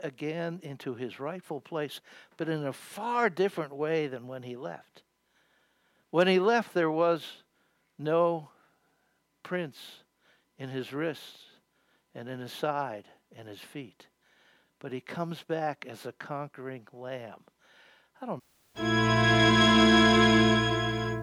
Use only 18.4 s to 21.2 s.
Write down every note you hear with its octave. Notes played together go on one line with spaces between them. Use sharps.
A#1 A3 E4 F4 G#6